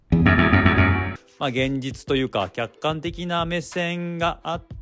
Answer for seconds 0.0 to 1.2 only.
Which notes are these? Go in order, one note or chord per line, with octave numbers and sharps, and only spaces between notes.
E2
F#2
E2
F#2
E2
F#2